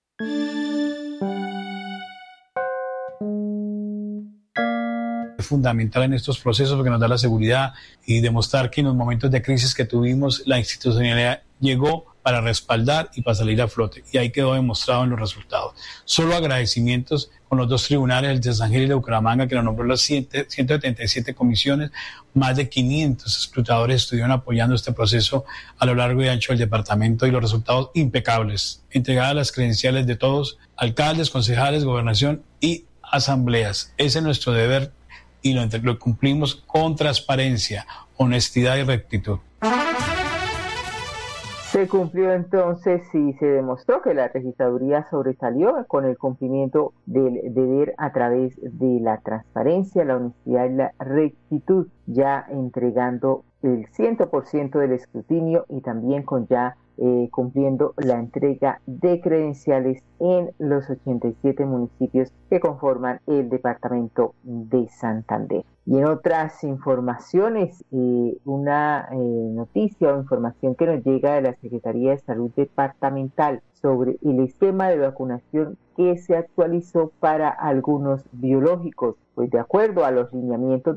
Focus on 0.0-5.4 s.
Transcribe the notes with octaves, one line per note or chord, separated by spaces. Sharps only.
A3 D4 G#6 A6
G3 F#5 G5
C5 F#5
G#3
A#3 D5 F5 G#6 B6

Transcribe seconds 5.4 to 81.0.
es fundamental en estos procesos porque nos da la seguridad y demostrar que en los momentos de crisis que tuvimos, la institucionalidad llegó para respaldar y para salir a flote. Y ahí quedó demostrado en los resultados. Solo agradecimientos con los dos tribunales, el de San Ángel y el de Bucaramanga, que nos nombró las 177 comisiones, más de 500 escrutadores estuvieron apoyando este proceso a lo largo y ancho del departamento y los resultados impecables. Entregadas las credenciales de todos, alcaldes, concejales, gobernación y asambleas. Ese es nuestro deber y lo, lo cumplimos con transparencia, honestidad y rectitud. Se cumplió entonces y se demostró que la registraduría sobresalió con el cumplimiento del deber a través de la transparencia, la honestidad y la rectitud, ya entregando el 100% del escrutinio y también con ya eh, cumpliendo la entrega de credenciales en los 87 municipios que conforman el departamento de Santander. Y en otras informaciones, eh, una eh, noticia o información que nos llega de la Secretaría de Salud Departamental sobre el esquema de vacunación que se actualizó para algunos biológicos. Pues de acuerdo a los lineamientos